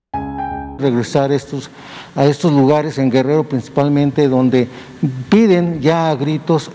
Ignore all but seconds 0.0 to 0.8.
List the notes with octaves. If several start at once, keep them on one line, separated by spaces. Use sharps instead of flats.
C#2 G#5
G5
C#2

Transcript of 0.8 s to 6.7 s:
regresar a estos lugares en Guerrero principalmente, donde piden ya a gritos